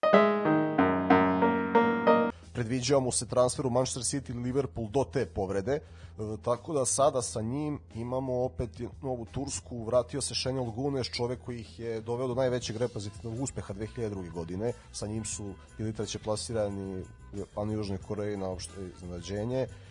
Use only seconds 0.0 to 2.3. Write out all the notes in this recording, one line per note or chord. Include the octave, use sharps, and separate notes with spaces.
D#5
G#3 E5
D#3
F#2
F#2
A#3
A#3
A#3 D#5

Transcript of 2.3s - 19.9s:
predviđao mu se transfer u Manchester City ili Liverpool do te povrede, e, tako da sada sa njim imamo opet novu Tursku, vratio se Šenjol Gunes, čovek koji ih je doveo do najvećeg reprezentativnog uspeha 2002. godine, sa njim su bili treće plasirani i Južnoj Koreji na opšte iznenađenje,